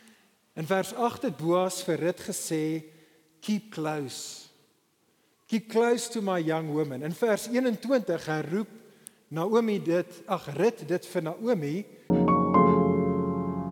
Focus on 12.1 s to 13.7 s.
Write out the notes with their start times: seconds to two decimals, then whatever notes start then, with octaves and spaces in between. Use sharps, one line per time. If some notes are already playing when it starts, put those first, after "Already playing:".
Already playing: F2 C#3 F#3 A#3 D#4
12.28 C#6
12.54 F#2 C#3 F3 A3 C6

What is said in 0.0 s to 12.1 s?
In vers 8 het Boas vir Rut gesê, "Keep close. Keep close to my young woman." In vers 21 herroep Naomi dit, ag Rut dit vir Naomi